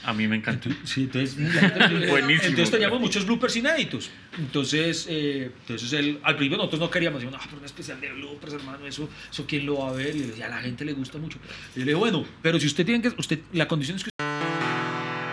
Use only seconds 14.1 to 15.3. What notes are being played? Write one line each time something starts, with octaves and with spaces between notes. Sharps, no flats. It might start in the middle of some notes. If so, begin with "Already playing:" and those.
D3
E3
B2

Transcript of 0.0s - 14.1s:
A mí me encanta. Entonces, sí, entonces, Buenísimo. Entonces teníamos muchos bloopers inéditos. Entonces, eh, entonces él, al principio nosotros no queríamos, decir, no, pero un especial de bloopers, hermano, eso, eso quién lo va a ver. Y le decía, a la gente le gusta mucho. Y yo le digo, bueno, pero si usted tiene que, usted, la condición es que